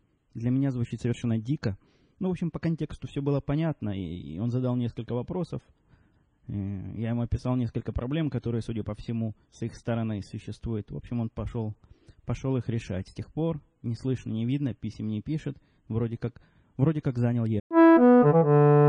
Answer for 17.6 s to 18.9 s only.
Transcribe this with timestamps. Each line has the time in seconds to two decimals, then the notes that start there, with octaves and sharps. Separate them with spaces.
17.74 E4
17.99 B3
18.24 D3
18.33 E3
18.43 D3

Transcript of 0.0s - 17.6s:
для меня звучит совершенно дико. Ну, в общем, по контексту все было понятно, и он задал несколько вопросов. Э, я ему описал несколько проблем, которые, судя по всему, с их стороны существуют. В общем, он пошел, пошел их решать. С тех пор не слышно, не видно, писем не пишет. Вроде как, вроде как занял я